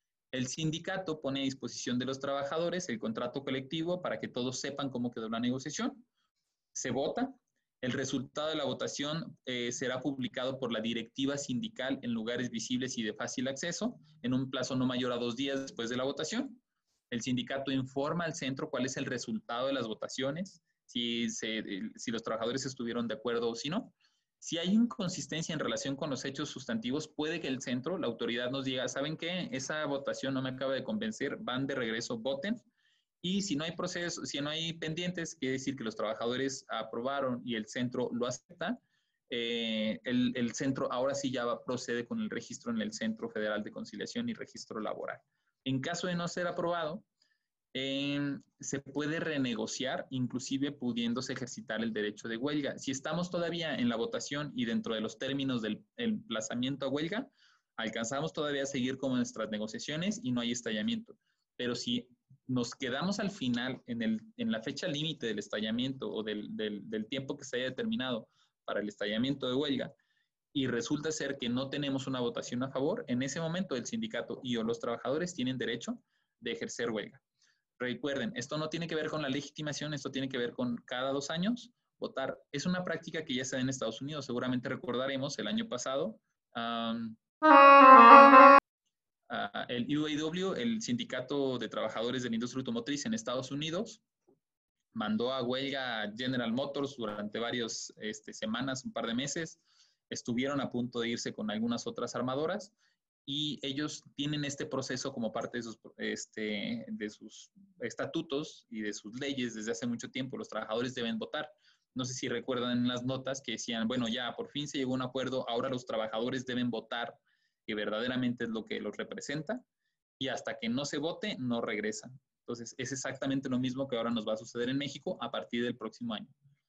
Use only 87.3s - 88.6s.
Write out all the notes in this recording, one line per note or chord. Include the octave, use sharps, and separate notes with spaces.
D#4
C#4
C4
A#3
C#4
C4
C#4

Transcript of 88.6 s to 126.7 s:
el UAW, el Sindicato de Trabajadores de la Industria Automotriz en Estados Unidos, mandó a huelga a General Motors durante varias este, semanas, un par de meses. Estuvieron a punto de irse con algunas otras armadoras y ellos tienen este proceso como parte de sus, este, de sus estatutos y de sus leyes desde hace mucho tiempo. Los trabajadores deben votar. No sé si recuerdan las notas que decían, bueno, ya por fin se llegó a un acuerdo, ahora los trabajadores deben votar, que verdaderamente es lo que los representa, y hasta que no se vote, no regresan. Entonces, es exactamente lo mismo que ahora nos va a suceder en México a partir del próximo año.